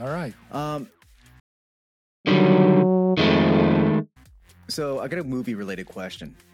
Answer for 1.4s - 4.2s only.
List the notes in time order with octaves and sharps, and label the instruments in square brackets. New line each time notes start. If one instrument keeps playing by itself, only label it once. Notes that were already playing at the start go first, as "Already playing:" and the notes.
[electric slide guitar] D3 D#3 G3 [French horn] F#3
[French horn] F2 [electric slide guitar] D#3 G#3 A3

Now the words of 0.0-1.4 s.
All right. Um,